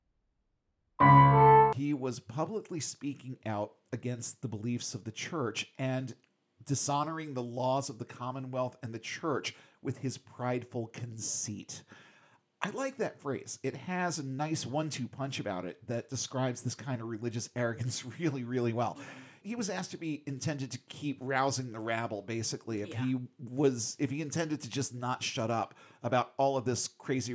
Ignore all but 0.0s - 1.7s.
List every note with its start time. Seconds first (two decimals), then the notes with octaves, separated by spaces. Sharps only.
1.00 C#2 B5
1.32 A4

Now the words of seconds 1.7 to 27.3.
He was publicly speaking out against the beliefs of the church and dishonoring the laws of the Commonwealth and the church with his prideful conceit. I like that phrase. It has a nice one two punch about it that describes this kind of religious arrogance really, really well. He was asked to be intended to keep rousing the rabble, basically, if Yeah. he was if he intended to just not shut up about all of this crazy